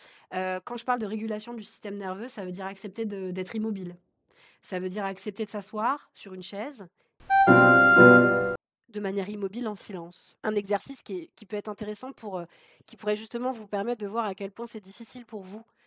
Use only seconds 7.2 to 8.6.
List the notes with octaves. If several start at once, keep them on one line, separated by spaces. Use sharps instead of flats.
G5
B2 G3 C4 F4 F5
B2 G3 B3 F4